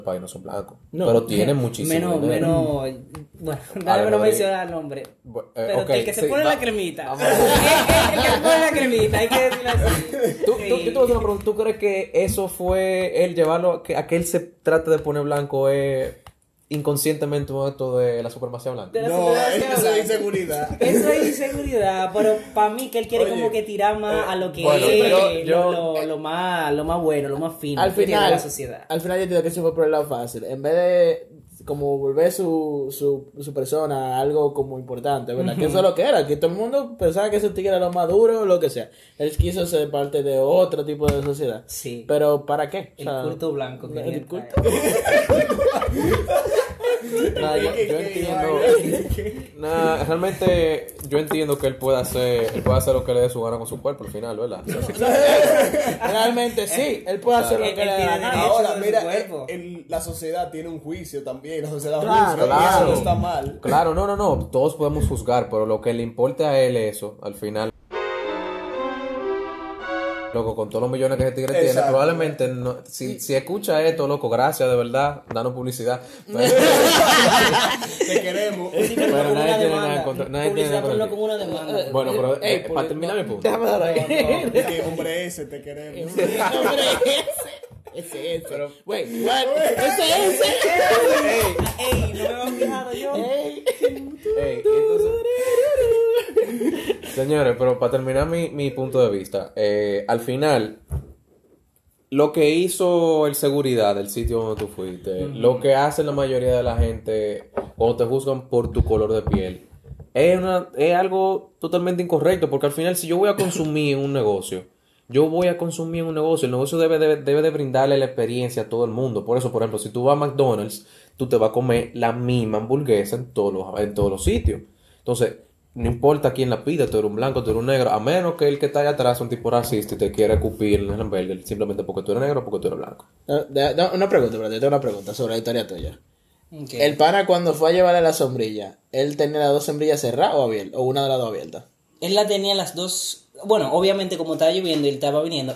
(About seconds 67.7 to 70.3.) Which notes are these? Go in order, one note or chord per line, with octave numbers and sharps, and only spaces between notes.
F#4 G#4 A#4 C5 D#5
F#3 D#4 E4 A5
C4 C#4 C5
E4 G4
E4 C#5 F#5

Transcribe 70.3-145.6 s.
loco, con todos los millones que ese tigre tiene, probablemente, no, si, si escucha esto, loco, gracias, de verdad, danos publicidad. Te queremos. Pero nadie tiene nada en contra- nadie tiene nada en pero como una demanda. bueno, pero eh, por- para terminar mi punto. Déjame dar ahí. Es que, hombre, ese te queremos. Hombre, ese. Ese, ese. Wait, what? Ese, ese. Ey, no me había fijado yo. Ey, entonces- Señores, pero para terminar mi, mi punto de vista, eh, al final, lo que hizo el seguridad del sitio donde tú fuiste, lo que hace la mayoría de la gente cuando te juzgan por tu color de piel, es, una- es algo totalmente incorrecto, porque al final si yo voy a consumir un negocio, yo voy a consumir un negocio, el negocio debe, debe, debe de brindarle la experiencia a todo el mundo. Por eso, por ejemplo, si tú vas a McDonald's, tú te vas a comer la misma hamburguesa en todos los, en todos los sitios. Entonces, no importa quién la pida, tú eres un blanco, tú eres un negro, a menos que el que está allá atrás sea un tipo racista y te quiere escupir en el hamburger simplemente porque tú eres negro o porque tú eres blanco. No, una pregunta, pero tengo una pregunta sobre la historia tuya. El pana cuando fue a llevarle la sombrilla, ¿él tenía las dos sombrillas cerradas o abiertas? ¿O una de las dos abiertas? Él la tenía las dos. Bueno, obviamente, como estaba lloviendo y él estaba viniendo,